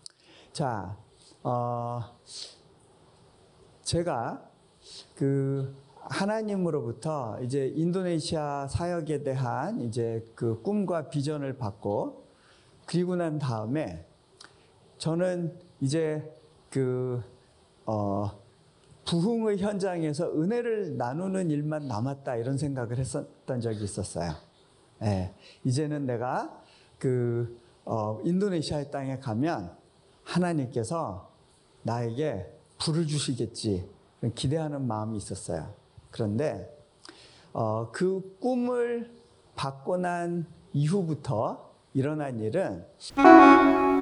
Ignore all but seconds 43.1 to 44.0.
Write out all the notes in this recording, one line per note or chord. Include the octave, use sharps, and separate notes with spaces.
C#4
E4 F#4
C#4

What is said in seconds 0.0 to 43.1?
자, 어, 제가 그 하나님으로부터 이제 인도네시아 사역에 대한 이제 그 꿈과 비전을 받고 그리고 난 다음에 저는 이제 그, 어, 부흥의 현장에서 은혜를 나누는 일만 남았다 이런 생각을 했었던 적이 있었어요. 예, 이제는 내가 그 어, 인도네시아의 땅에 가면 하나님께서 나에게 불을 주시겠지 기대하는 마음이 있었어요. 그런데 어, 그 꿈을 받고 난 이후부터 일어난 일은